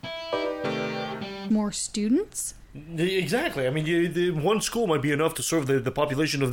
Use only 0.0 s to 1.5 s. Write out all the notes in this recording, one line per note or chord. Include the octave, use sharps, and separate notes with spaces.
E4
D#4 G4 B4 D5
C3 D#3 A3 G4
G3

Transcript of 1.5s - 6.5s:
more students? Exactly. I mean, you, the, one school might be enough to serve the, the population of